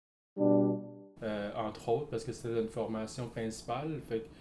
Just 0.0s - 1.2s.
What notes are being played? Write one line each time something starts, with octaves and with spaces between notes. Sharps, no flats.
B2 G3 D4